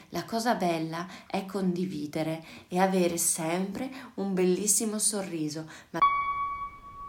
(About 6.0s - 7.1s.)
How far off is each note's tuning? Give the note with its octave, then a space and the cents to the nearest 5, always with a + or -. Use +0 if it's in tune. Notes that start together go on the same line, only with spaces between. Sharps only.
C#6 +30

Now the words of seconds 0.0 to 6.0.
la cosa bella è condividere e avere sempre un bellissimo sorriso, ma